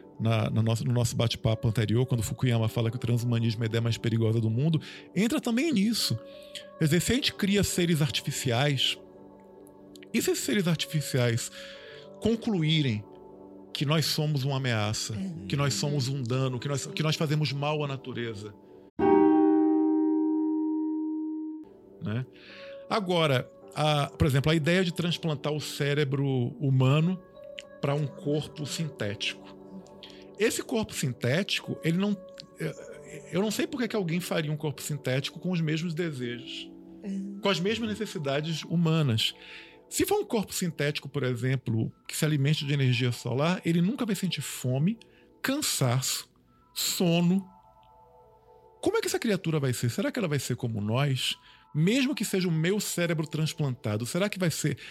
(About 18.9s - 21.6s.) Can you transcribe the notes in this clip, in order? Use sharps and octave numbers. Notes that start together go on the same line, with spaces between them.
D#4 F#4 G4